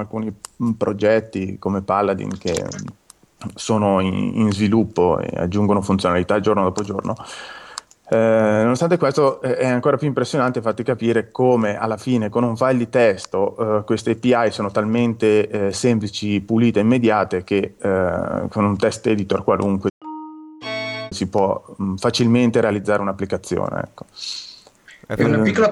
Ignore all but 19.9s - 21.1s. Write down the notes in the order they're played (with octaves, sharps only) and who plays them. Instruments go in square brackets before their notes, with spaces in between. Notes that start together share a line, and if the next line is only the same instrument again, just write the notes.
[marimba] D#4 A#5
[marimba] A#2 C4 [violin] A3 C#6